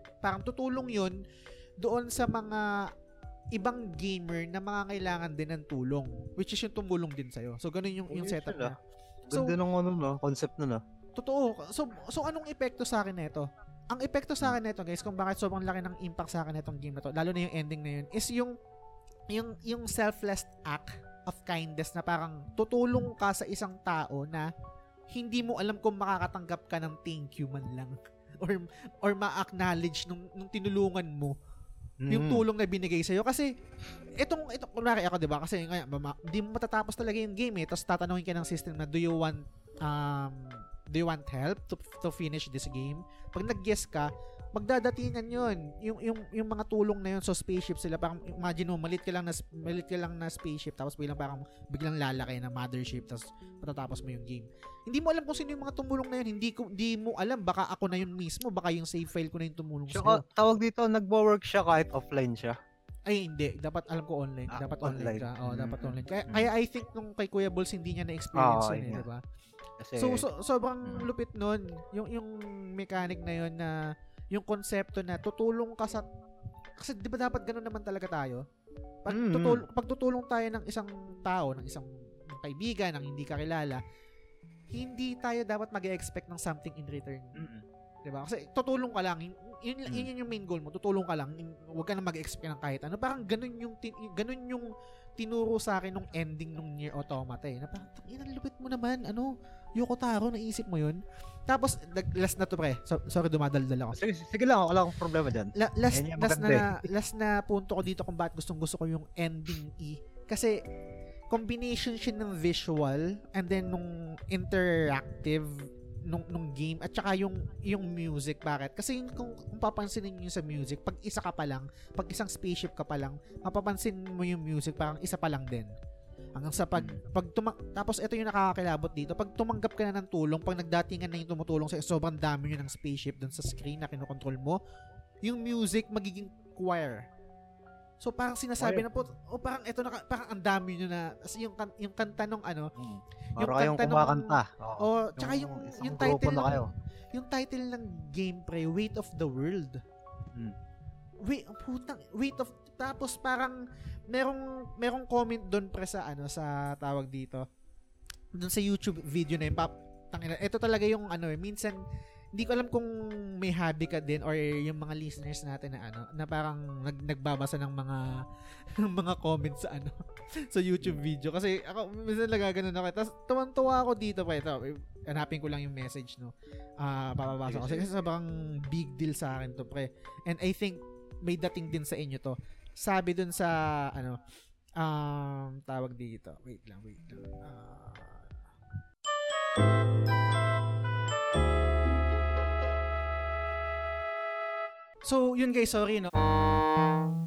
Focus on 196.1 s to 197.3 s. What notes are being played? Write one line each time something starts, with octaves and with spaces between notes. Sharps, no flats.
G1 G2 D#3
E3